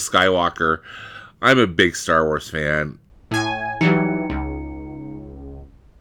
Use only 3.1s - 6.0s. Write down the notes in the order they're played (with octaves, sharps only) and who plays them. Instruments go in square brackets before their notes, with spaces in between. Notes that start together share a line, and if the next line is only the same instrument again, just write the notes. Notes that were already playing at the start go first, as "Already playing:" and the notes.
[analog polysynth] A2 G#5
[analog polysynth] E3 F#3 G3 [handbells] D#4 C#7
[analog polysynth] C#2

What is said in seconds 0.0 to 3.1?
Skywalker. I'm a big Star Wars fan.